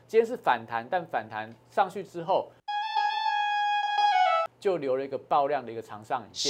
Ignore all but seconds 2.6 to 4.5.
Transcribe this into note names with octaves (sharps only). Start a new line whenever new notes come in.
G#5
A5
G#5
A5
G#5
G#5
G#5
F#5
E5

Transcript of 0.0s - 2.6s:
今天是反弹，但反弹上去之后。